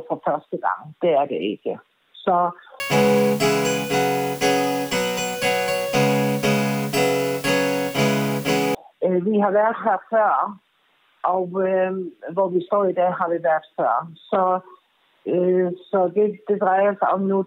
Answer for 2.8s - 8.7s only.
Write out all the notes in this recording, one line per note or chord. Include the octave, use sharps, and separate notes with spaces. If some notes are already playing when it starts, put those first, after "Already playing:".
Already playing: C#5
C#3 E3 G#3 B3
C#3 E3 G#3 B3 E5
B4
C#3 F#3 B3
C#3 F#3 B3 G#4
B2 F#3 B3 F#4
B4
B2 F#3 B3 C#5
C#5
C#3 G#3 B3
C#3 G#3 B3
C#3 F#3 B3 E5
C#3 F#3 B3 C#5
C#3 E3 G#3 B3
C#3 E3 G#3 B3